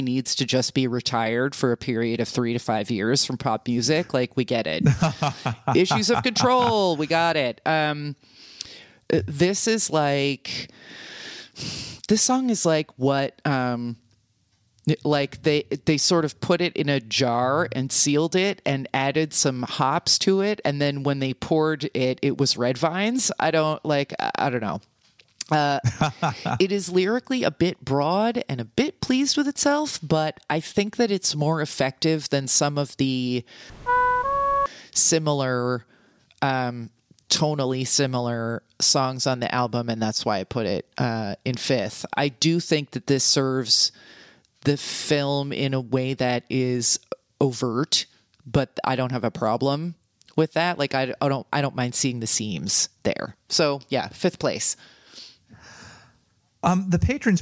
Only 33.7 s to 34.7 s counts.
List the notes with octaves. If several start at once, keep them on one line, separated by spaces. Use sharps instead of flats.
B4
C#5